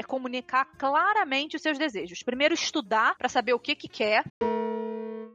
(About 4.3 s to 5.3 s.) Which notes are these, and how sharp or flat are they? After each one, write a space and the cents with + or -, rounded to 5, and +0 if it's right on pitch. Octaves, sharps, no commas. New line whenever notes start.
A3 +0 A#4 +30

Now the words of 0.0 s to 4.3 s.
comunicar claramente os seus desejos. Primeiro estudar pra saber o que que quer.